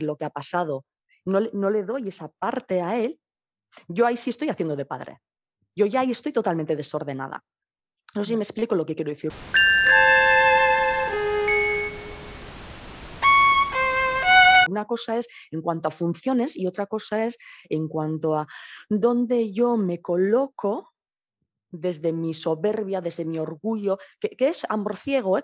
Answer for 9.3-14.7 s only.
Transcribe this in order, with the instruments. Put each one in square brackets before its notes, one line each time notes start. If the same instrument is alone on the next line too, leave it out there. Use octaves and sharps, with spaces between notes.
[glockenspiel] G6 A6 F7
[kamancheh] C5 A5 [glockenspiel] G#6 A6
[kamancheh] G#4
[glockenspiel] C#7
[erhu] C#6
C5
F#5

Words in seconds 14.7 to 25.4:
Una cosa es en cuanto a funciones y otra cosa es en cuanto a dónde yo me coloco desde mi soberbia, desde mi orgullo, que, es amor ciego, ¿eh?